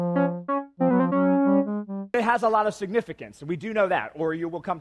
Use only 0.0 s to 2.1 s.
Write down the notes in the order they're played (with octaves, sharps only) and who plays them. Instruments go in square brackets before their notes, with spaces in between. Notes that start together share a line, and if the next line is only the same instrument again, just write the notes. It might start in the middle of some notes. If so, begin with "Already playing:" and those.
Already playing: [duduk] F3
[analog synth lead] C#4
C#4
[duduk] F3 [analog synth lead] C4
[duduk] F#3 [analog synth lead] B3
[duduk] F3 [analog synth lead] C4
[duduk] F#3 [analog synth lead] C#4
[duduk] G3
G#3
G3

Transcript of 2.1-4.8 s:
it has a lot of significance. We do know that, or you will come